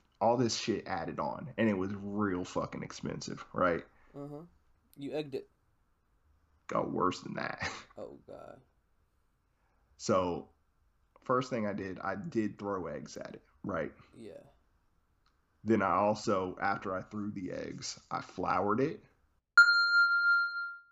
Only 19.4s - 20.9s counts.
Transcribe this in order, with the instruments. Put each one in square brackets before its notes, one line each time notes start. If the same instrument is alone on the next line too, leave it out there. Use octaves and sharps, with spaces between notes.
[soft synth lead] F6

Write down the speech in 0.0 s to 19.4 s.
all this shit added on and it was real fucking expensive right Uh huh. You egged it. got worse than that Oh god. so first thing i did i did throw eggs at it right Yeah. then i also after i threw the eggs i floured it